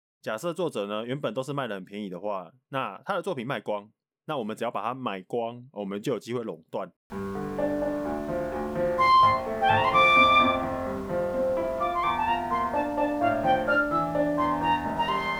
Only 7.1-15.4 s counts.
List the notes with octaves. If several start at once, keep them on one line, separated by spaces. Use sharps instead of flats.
G2
D3
D4
D4
D2
F3
D2
F3
A#2 C6
A#1
A3
G5
A#1 A5
A#5
C6
F3 D6
F2
F2
F2
G2
F3
C4
E4
F4 D6
C6
E2 D6
A5
F4 A#5
A#3 C6
D4 A5
D4 A5
A2 F5
F3 G5
D4 F6
E3 E6
D4
E2 C6
E2 A#5
E1
A#5
G3 C6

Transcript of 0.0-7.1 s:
假设作者呢原本都是卖的很便宜的话，那他的作品卖光，那我们只要把它买光，我们就有机会垄断。